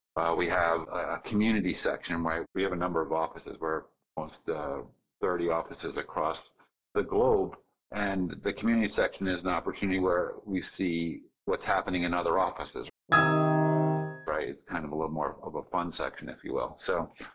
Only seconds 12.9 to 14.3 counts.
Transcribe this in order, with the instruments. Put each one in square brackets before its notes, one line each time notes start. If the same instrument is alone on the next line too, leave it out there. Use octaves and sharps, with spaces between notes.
[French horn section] C3 D#3 [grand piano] D#6 E6 G#6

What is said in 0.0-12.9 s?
Uh, we have a community section where we have a number of offices. We're almost uh, 30 offices across the globe. And the community section is an opportunity where we see what's happening in other offices,